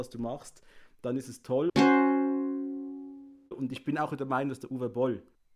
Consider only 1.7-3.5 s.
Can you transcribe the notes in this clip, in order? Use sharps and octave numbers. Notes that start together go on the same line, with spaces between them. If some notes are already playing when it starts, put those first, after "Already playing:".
C#4 F#4 C5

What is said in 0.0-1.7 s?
was du machst, dann ist es toll.